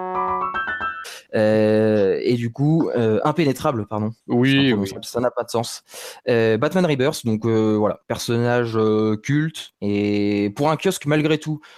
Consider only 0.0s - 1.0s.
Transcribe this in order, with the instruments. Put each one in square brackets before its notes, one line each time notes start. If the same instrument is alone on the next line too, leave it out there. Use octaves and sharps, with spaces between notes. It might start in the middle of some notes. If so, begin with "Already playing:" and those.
Already playing: [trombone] F#3
[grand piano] B5 D6
B5 D6
C#6 E6
E6 G6
F#6 A6
E6 G6